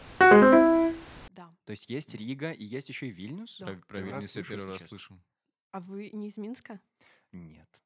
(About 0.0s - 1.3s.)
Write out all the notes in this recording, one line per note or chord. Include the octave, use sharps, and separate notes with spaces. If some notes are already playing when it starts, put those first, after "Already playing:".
F#4
G#3
C4
E4